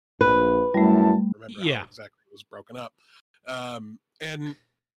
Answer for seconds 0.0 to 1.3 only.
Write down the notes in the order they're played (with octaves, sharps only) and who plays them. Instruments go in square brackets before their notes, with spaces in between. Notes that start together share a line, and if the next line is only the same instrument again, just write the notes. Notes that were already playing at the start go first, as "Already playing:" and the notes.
[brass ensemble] A#1 [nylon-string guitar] B4
[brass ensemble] F#2 E4 A5 [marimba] G3 A3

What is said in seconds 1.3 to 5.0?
remember Yeah. how exactly it was broken up um and